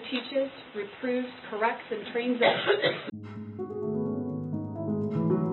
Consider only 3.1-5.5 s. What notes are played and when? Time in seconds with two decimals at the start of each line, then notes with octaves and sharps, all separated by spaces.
3.12 G#2
3.36 G#2
3.58 G#2 F#4
3.70 G#4
3.82 D#3 A3
3.94 B3
4.05 G#2 C#4
4.29 D#3
4.52 G#2 D#4
4.75 D#3 E4
4.88 G#3
4.99 A2
5.15 E3
5.22 A2
5.30 F#3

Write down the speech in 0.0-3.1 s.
teaches, reproves, corrects, and trains us,